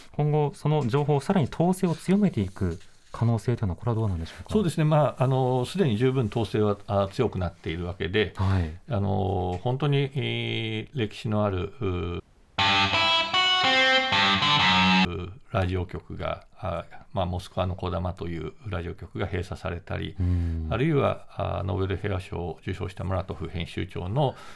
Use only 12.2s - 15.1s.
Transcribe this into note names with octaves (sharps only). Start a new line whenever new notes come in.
G2
E4
F#4
C4
G2
D3
F#2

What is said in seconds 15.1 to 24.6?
ラジオ局が、あまあ、モスクワのこだまというラジオ局が閉鎖されたり、あるいはあノーベル平和賞を受賞したムラトフ編集長の